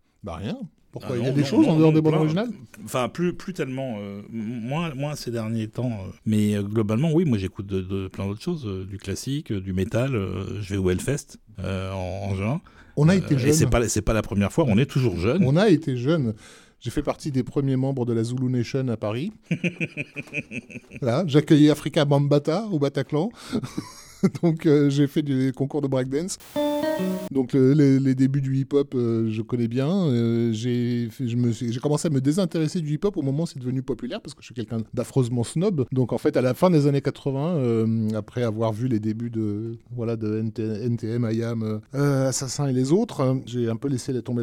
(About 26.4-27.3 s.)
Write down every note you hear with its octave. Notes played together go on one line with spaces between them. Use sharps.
D4
D#4
F#3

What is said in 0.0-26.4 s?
Bah rien. Pourquoi Ah Il y a des non, choses non, en dehors des bandes originales Enfin, plus, plus tellement, euh, moins, moins ces derniers temps. euh. mais euh, globalement, oui, moi j'écoute de, de plein d'autres choses, du classique, du métal. je vais au Hellfest en, en juin. On a été Euh, et c'est pas, c'est pas la première fois, on est toujours jeune. On a été jeunes. J'ai fait partie des premiers membres de la Zulu Nation à Paris. Là, j'accueillais Africa Bambata au Bataclan. Donc euh, j'ai fait des concours de breakdance.